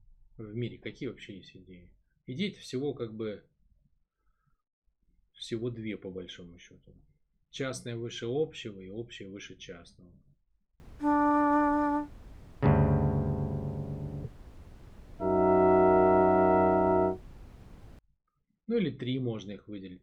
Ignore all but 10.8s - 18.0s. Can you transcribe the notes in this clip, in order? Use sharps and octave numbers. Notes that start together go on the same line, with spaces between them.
D4
D2 G2 C#3
F#2 D#4 F#4 A#4 E5